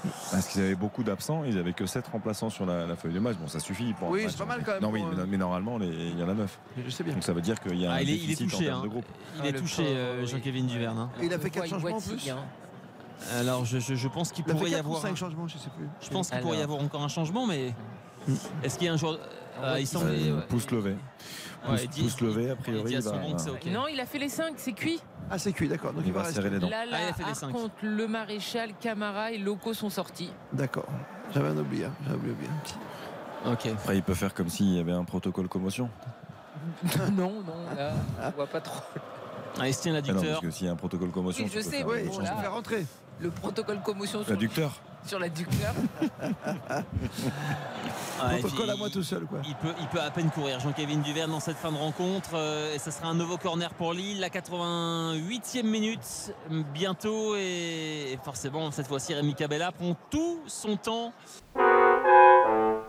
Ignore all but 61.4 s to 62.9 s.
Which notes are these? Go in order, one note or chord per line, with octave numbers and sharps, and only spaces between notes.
B3 C4 F#4 G#4 A#4
F#4 B4 C5 G#5
A2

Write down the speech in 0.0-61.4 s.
Parce qu'ils avaient beaucoup d'absents, ils avaient que 7 remplaçants sur la, la feuille de match. Bon, ça suffit pour un Oui, c'est pas mal quand même Non, oui, mais, euh, mais normalement, les- il y en a 9. Je sais bien. Donc ça veut dire qu'il y a un Ah, il, est, il est touché. en termes hein. de groupe. Il Ah, est le touché, euh, oui. Jean-Kévin Duverne. hein. Il a fait On 4 voit, il changements en plus. hein. Alors, je, je- je pense qu'il pourrait y 4 ou avoir. 5 un- changements, je sais plus. Je pense qu'il pourrait y avoir encore un changement, mais. Est-ce qu'il y a un joueur. euh, il semble. Euh, ouais. pouce levé. Ouais, Pouce, dit- pouce levé, a il priori. dit à son va- banc que c'est va- ok. Non, il a fait les 5, c'est cuit. Ah, c'est cuit, d'accord. Donc Il il va va serrer les dents. Là, Ah, il là, a fait les contre, le maréchal, Camara et Loco sont sortis. D'accord. J'avais un oublié. hein. J'avais oublié un petit. Ok. Après, il peut faire comme s'il y avait un protocole commotion. non, non, là, on voit pas trop. Ah, il se tient Ah non, parce l'adducteur. que s'il y a un protocole commotion, Oui, tu je peux sais, faire oui, bon, là. Je vais rentrer. Le protocole commotion sur, L'adducteur sur l'adducteur. Ah, Protocole à moi tout seul, quoi. Il peut, il peut à peine courir. Jean-Kévin Duverne dans cette fin de rencontre. euh, et ça sera un nouveau corner pour Lille. La 88e minute bientôt. Et, et forcément, cette fois-ci, Rémi Cabella prend tout son temps